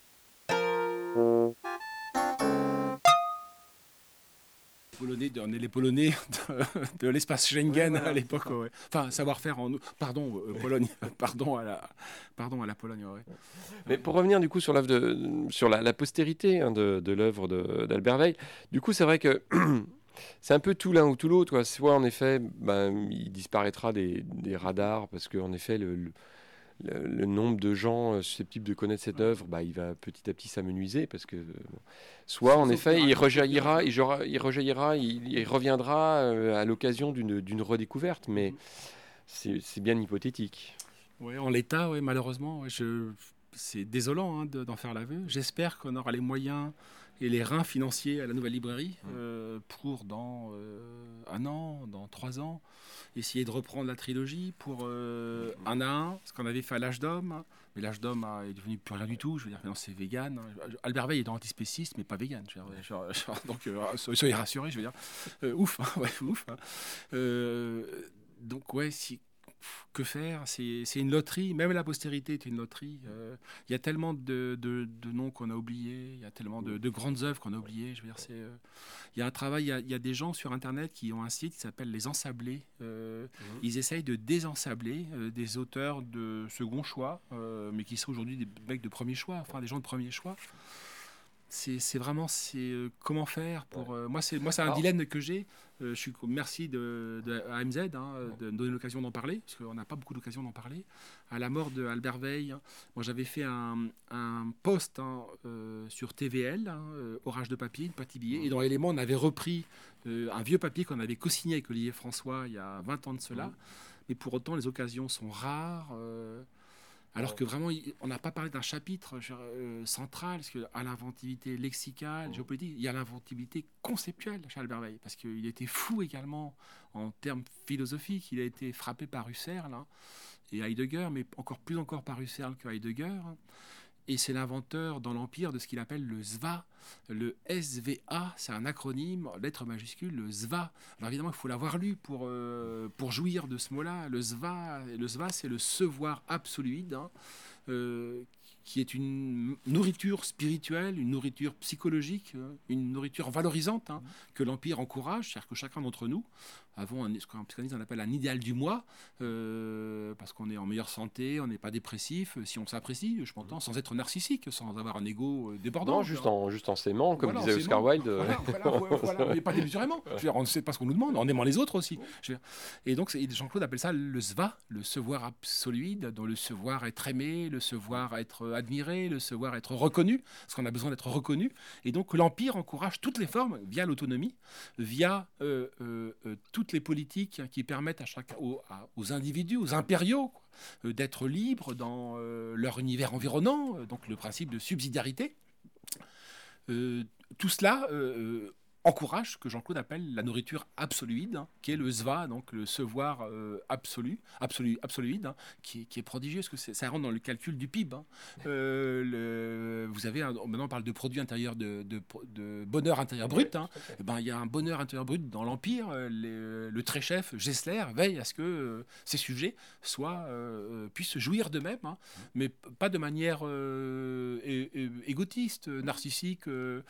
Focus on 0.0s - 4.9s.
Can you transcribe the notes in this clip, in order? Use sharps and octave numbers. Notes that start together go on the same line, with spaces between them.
F3 A#4
A#2
F4 G4 G#5
A5
C4 D4 F4 C#6
C#2 C4 A4 C#6
F5 D#6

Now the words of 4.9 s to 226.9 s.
Polonais, de, on est les Polonais de, l'espace Schengen à l'époque. Enfin, savoir-faire en. Pardon, Pologne. pardon à la. Pardon à la Pologne. Mais pour revenir du coup sur l'œuvre de, sur la, postérité hein, de, de l'œuvre d'Albert Veil. Du coup, c'est vrai que c'est un peu tout l'un ou tout l'autre. Soit en effet, ben, il disparaîtra des, radars parce qu'en effet, le, le, nombre de gens euh, susceptibles de connaître cette œuvre, bah, il va petit à petit s'amenuiser parce que soit en effet, il rejaillira, il, il rejaillira, il, reviendra euh, à l'occasion d'une redécouverte, mais mm-hmm. c'est bien hypothétique. Oui, en l'état, oui, malheureusement, je c'est désolant hein, d'en faire l'aveu. J'espère qu'on aura les moyens et les reins financiers à la nouvelle librairie euh, pour dans euh, un an, dans trois ans, essayer de reprendre la trilogie pour euh, un à un, ce qu'on avait fait à l'âge d'homme. Mais l'âge d'homme est devenu plus rien du tout. Je veux dire, maintenant c'est vegan. Albert Veil est antispéciste, mais pas vegan. donc soyez rassurés, je veux dire. ouf, hein, ouf. Hein. donc ouais, si que faire? C'est une loterie, même la postérité est une loterie. Euh, il y a tellement de, noms qu'on a oubliés, il y a tellement de, grandes œuvres qu'on a oubliées. Je veux dire, euh, il y a un travail, il y a, des gens sur Internet qui ont un site qui s'appelle Les Ensablés. Euh, mmh. Ils essayent de désensabler des auteurs de second choix, mais qui sont aujourd'hui des mecs de premier choix, enfin des gens de premier choix c'est vraiment c'est euh, comment faire pour euh, moi c'est moi c'est un dilemme que j'ai. Euh, je suis merci de, AMZ hein, de me donner l'occasion d'en parler parce qu'on n'a pas beaucoup d'occasion d'en parler. À la mort de Albert Veil hein, moi j'avais fait un, un post hein, sur TVL orage de papier une petit billet et dans l'élément on avait repris un vieux papier qu'on avait co-signé avec Olivier François il y a 20 ans de cela. Mais pour autant les occasions sont rares alors que vraiment, on n'a pas parlé d'un chapitre euh, central, parce à l'inventivité lexicale, géopolitique, il y a l'inventivité conceptuelle chez Albert Veil, parce qu'il était fou également en termes philosophiques. Il a été frappé par Husserl hein, et Heidegger, mais encore plus encore par Husserl que Heidegger. Et c'est l'inventeur dans l'Empire de ce qu'il appelle le SVA. Le SVA, c'est un acronyme, lettre majuscule, le SVA. Alors évidemment, il faut l'avoir lu pour, euh, pour jouir de ce mot-là. Le SVA, le SVA c'est le sevoir absoluide, hein, euh, qui est une nourriture spirituelle, une nourriture psychologique, euh, une nourriture valorisante hein, que l'Empire encourage, c'est-à-dire que chacun d'entre nous avons un, ce qu'un psychanalyste on appelle un idéal du moi, euh, parce qu'on est en meilleure santé, on n'est pas dépressif, si on s'apprécie, je m'entends, sans être narcissique, sans avoir un ego débordant. Non, juste en, juste en s'aimant, comme disait Oscar Wilde. Voilà, voilà, mais pas démesurément. on ne sait pas ce qu'on nous demande, en aimant les autres aussi. Et donc, Jean-Claude appelle ça le SVA, le sevoir absoluide, dont le sevoir être aimé, le sevoir être admiré, le savoir être reconnu, parce qu'on a besoin d'être reconnu. Et donc l'Empire encourage toutes les formes, via l'autonomie, via euh, euh, euh, toutes les politiques qui permettent à chaque, aux, individus, aux impériaux, d'être libres dans leur univers environnant, donc le principe de subsidiarité. tout cela encourage ce que Jean-Claude appelle la nourriture absoluide, hein, qui est le zva, donc le sevoir euh, absolu, absolu, absoluide, hein, qui, est, qui, est prodigieux, parce que ça rentre dans le calcul du PIB. Hein. Euh, le, vous avez, maintenant on parle de produit intérieur, de, de, bonheur intérieur brut. Eh ben, il y a un bonheur intérieur brut dans l'Empire. Euh, le très chef Gessler veille à ce que ces sujets soient, puissent jouir d'eux-mêmes, mais pas de manière égotiste, narcissique.